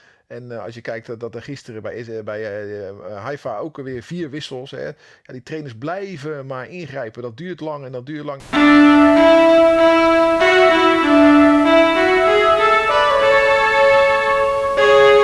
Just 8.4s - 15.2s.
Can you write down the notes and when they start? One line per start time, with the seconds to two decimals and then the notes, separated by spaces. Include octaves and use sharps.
8.52 D4 E5
9.15 E4
9.78 E4
10.40 F#4 E5
10.71 E4
11.03 D4
11.65 E4 E5
11.96 F#4
12.27 G#4
12.59 A4
12.89 B4 D5
13.10 C#5
13.21 A4
13.31 C#5
14.77 G#4 C#5